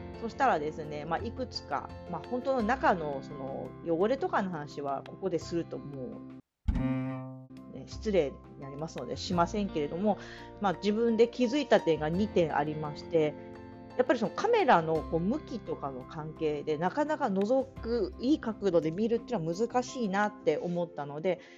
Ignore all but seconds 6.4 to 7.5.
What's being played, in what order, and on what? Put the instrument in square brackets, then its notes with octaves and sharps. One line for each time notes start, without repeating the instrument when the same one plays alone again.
[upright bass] C4
[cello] C3 [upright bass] B3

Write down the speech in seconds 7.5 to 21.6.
う、ね、失礼になりますのでしませんけれども、まあ、自分で気づいた点が2点ありまして やっぱりそのカメラのこう向きとかの関係でなかなか覗くいい角度で見るっていうのは難しいなって思ったので